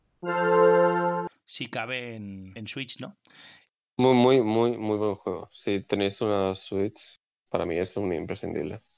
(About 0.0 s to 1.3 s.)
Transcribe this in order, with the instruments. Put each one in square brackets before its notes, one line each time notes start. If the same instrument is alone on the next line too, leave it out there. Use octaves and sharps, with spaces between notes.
[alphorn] F3 [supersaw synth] A4 C5 F6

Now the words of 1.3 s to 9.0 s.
si cabe en, en Switch, ¿no? Muy, muy, muy, muy buen juego. Si tenéis una Switch, para mí es un imprescindible